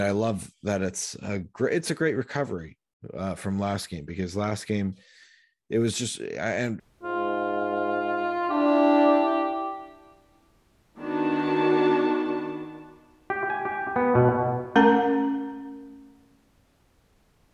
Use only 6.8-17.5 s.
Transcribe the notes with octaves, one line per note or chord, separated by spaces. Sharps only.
G#2 F4
D4 E4 G4
D#3 B3 D4 F#4 A5
G4
G#5
G4
B3
B2
A3 C#4 A#4 A#5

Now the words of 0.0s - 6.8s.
I love that it's a great it's a great recovery uh, from last game because last game it was just eh, and